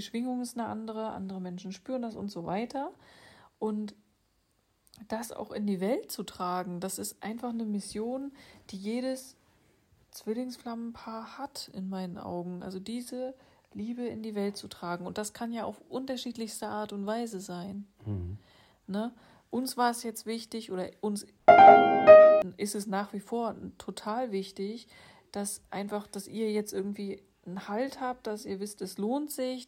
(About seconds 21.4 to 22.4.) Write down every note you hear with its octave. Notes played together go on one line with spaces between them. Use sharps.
F5
G5
F5
D#5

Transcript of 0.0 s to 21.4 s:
Schwingung ist eine andere, andere Menschen spüren das und so weiter. Und das auch in die Welt zu tragen, das ist einfach eine Mission, die jedes Zwillingsflammenpaar hat, in meinen Augen. Also diese Liebe in die Welt zu tragen. Und das kann ja auf unterschiedlichste Art und Weise sein. Mhm. Ne? Uns war es jetzt wichtig oder uns